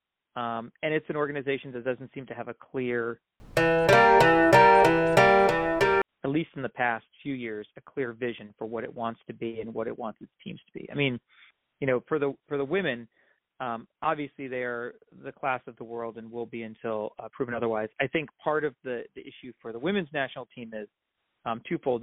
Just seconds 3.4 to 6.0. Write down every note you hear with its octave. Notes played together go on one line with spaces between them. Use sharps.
E3
G3 A#3
E3
G3 A#3
E3
G3 A#3
E3
G3 A#3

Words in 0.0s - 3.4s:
Um, and it's an organization that doesn't seem to have a clear,